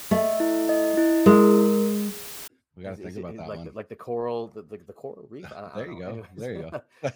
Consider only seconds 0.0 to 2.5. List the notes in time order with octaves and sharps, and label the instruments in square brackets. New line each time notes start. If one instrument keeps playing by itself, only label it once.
[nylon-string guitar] A3 [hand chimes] D#5
[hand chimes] E4
D#5
E4
[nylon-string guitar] G#3 [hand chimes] A#4